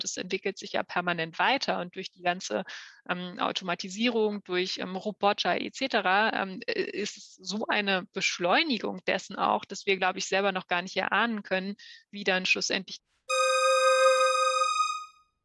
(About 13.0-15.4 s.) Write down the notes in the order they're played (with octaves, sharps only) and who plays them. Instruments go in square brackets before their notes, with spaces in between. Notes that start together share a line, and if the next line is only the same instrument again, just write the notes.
[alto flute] C5 [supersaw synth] D#6